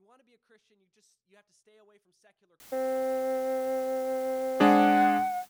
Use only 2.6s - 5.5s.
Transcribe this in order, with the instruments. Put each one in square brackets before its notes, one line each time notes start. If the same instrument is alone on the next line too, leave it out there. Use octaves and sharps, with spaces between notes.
[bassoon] C4
[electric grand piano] G#3 D4 G#4 [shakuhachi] F#5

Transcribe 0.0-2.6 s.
you want to be a Christian, you just you have to stay away from secular